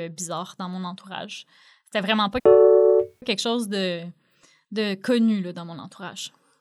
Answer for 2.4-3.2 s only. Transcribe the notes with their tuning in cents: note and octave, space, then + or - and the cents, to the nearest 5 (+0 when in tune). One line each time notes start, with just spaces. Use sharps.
F#4 +0 A4 +0 D5 -25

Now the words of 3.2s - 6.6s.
quelque chose de, de connu là, dans mon entourage.